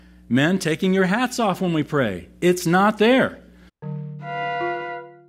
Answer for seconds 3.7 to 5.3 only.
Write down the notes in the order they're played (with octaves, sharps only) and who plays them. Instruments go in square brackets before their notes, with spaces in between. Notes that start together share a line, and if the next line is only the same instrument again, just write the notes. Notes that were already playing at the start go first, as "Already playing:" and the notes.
[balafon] D3 F#3
[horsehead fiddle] B4 F5
[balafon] F4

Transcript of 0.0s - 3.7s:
Men taking your hats off when we pray. It's not there.